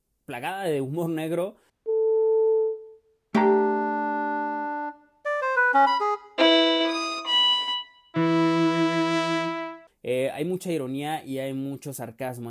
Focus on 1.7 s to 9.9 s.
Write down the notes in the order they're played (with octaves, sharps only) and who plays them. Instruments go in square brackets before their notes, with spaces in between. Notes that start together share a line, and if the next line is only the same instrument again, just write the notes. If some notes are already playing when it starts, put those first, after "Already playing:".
[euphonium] A4
[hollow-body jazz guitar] A3 A#5 [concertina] D4 [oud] G4
[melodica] D5
C5
B4
C#4
B5
G#4
[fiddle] E4 B4
D#6
B5
[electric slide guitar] E3 [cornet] E4